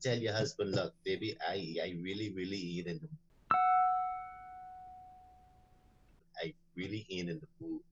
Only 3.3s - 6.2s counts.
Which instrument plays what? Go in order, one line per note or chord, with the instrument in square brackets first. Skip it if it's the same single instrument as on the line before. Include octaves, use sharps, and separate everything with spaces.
[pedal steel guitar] F#5 E6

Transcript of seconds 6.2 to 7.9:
I really ain't in the mood.